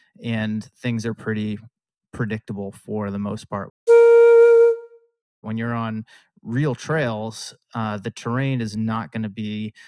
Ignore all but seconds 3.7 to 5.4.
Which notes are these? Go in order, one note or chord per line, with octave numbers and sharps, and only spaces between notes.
A#4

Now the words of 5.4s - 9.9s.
When you're on real trails, uh, the terrain is not going to be